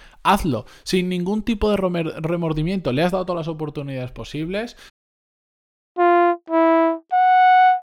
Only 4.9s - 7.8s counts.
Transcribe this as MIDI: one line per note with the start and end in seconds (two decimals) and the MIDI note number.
5.98 6.31 65
6.50 6.94 64
7.13 7.75 78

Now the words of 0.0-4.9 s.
hazlo sin ningún tipo de remordimiento. Le has dado todas las oportunidades posibles,